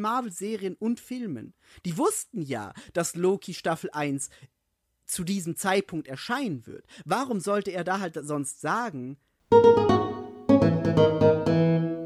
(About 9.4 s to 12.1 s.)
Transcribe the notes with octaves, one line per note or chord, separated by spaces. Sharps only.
A#4
A#4
G#4
F#4
C#4
E3
E3
D#3
D#3
E3